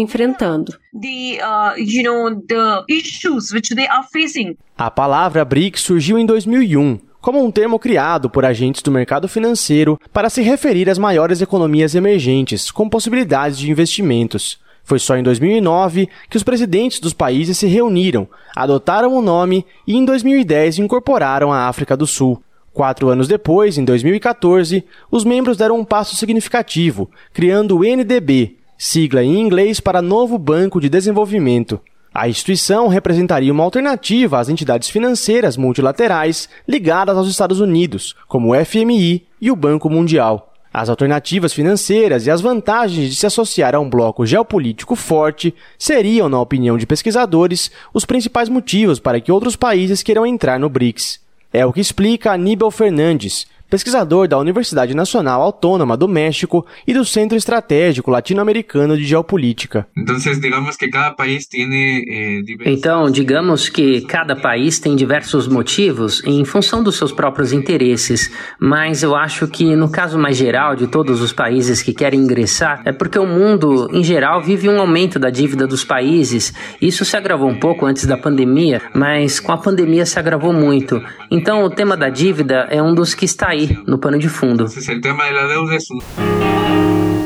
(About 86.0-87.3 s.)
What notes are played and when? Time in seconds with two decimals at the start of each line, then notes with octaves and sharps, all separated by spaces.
86.17 G#2 F3 G#3
86.41 D#4 G4
86.57 G#4
86.65 G#2 F3 G#3 D#4 G4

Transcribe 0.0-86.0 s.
enfrentando. Uh, A palavra BRICS surgiu em 2001 como um termo criado por agentes do mercado financeiro para se referir às maiores economias emergentes com possibilidades de investimentos. Foi só em 2009 que os presidentes dos países se reuniram, adotaram o nome e em 2010 incorporaram a África do Sul. Quatro anos depois, em 2014, os membros deram um passo significativo, criando o NDB, sigla em inglês para Novo Banco de Desenvolvimento. A instituição representaria uma alternativa às entidades financeiras multilaterais ligadas aos Estados Unidos, como o FMI e o Banco Mundial. As alternativas financeiras e as vantagens de se associar a um bloco geopolítico forte seriam, na opinião de pesquisadores, os principais motivos para que outros países queiram entrar no BRICS. É o que explica Aníbal Fernandes, pesquisador da Universidade Nacional Autônoma do México e do Centro Estratégico Latino-Americano de Geopolítica. Então, digamos que cada país tem eh, Então, digamos que cada país tem diversos motivos em função dos seus próprios interesses, mas eu acho que no caso mais geral de todos os países que querem ingressar, é porque o mundo em geral vive um aumento da dívida dos países. Isso se agravou um pouco antes da pandemia, mas com a pandemia se agravou muito. Então, o tema da dívida é um dos que está aí no pano de fundo.